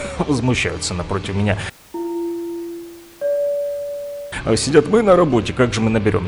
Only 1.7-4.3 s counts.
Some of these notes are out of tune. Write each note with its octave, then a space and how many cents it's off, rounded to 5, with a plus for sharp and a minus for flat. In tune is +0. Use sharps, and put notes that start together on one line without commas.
F4 -45
D5 -40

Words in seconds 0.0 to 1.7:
возмущаются напротив меня.